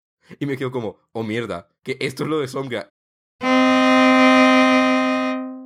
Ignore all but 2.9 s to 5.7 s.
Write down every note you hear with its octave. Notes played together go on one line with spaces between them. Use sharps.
C4 D#5